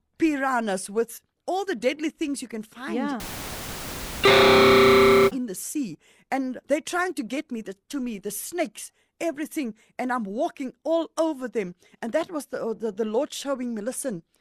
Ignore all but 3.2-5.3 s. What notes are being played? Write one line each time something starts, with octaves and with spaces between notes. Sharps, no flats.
G4 C5 C#5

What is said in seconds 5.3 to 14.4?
in the sea and they're trying to get me the, to me the snakes everything and I'm walking all over them and that was the, the the Lord showing me listen